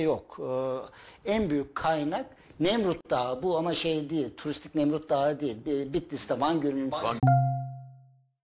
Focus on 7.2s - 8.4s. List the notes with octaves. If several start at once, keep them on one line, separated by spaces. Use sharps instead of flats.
C3 F5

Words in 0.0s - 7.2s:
yok. E, en büyük kaynak Nemrut Dağı bu ama şey değil, turistik Nemrut Dağı değil. Bir- Bitlis'te Van Gölü'nün Van